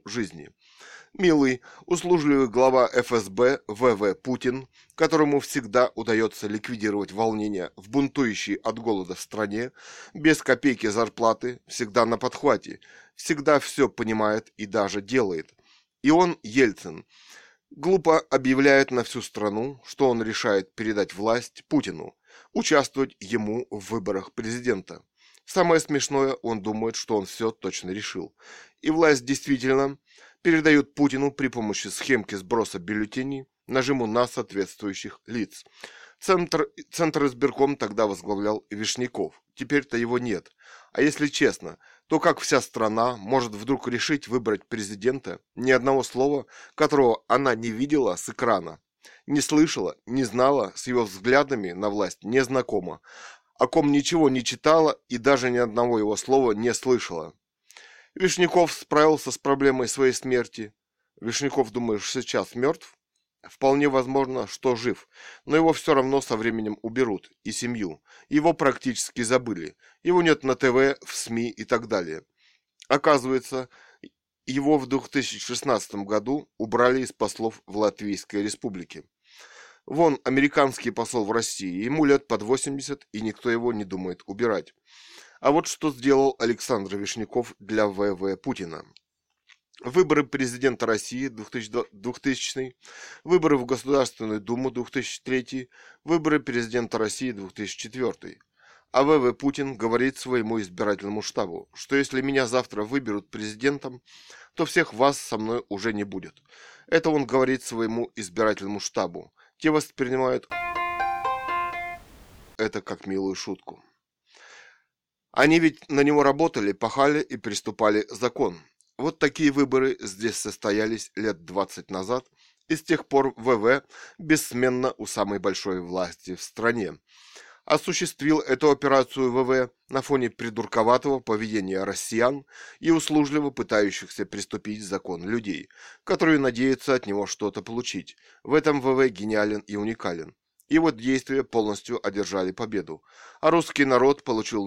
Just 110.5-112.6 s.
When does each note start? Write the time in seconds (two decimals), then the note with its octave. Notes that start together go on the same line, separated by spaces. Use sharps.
110.51 F4
110.75 F4
111.00 G5
111.24 C5
111.48 F4
111.73 F4